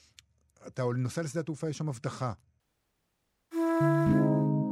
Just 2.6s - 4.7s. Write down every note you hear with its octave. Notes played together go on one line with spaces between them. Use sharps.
E4
D3
G#3 C4 D#4